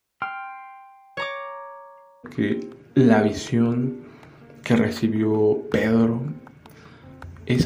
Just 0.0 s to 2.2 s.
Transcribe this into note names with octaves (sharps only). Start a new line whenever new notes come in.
G5 C6 F6
C#5 A#5 D6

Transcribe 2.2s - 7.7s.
que la visión que recibió Pedro es